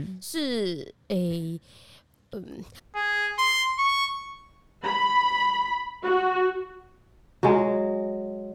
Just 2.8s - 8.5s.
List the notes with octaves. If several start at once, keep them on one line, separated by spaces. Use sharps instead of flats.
G#4
C6
C#6
B5
F#4
F#3 G#3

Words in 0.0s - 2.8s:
是，哎、欸，嗯，